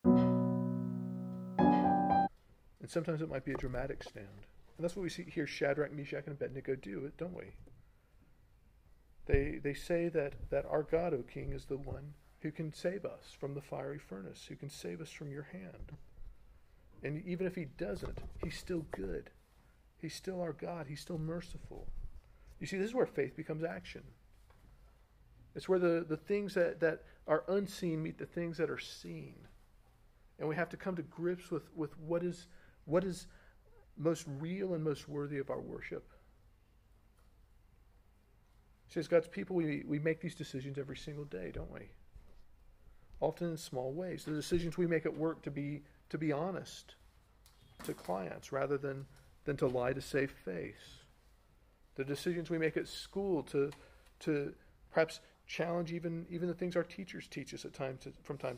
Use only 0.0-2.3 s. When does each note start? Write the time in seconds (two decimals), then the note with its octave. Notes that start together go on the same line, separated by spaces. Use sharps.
0.04 B2 F#3 B3
1.59 D3 F#3 B3 D4 G#5
1.84 G5
2.10 G5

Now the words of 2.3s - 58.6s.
and sometimes it might be a dramatic stand. And that's what we see here Shadrach, Meshach, and Abednego do, don't we? They, they say that, that our God, O King, is the one who can save us from the fiery furnace, who can save us from your hand. And even if he doesn't, he's still good. He's still our God. He's still merciful. You see, this is where faith becomes action. It's where the, the things that, that are unseen meet the things that are seen and we have to come to grips with, with what is what is most real and most worthy of our worship. See, as God's people, we, we make these decisions every single day, don't we? Often in small ways. The decisions we make at work to be to be honest to clients rather than, than to lie to save face. The decisions we make at school to to perhaps challenge even even the things our teachers teach us at times to, from time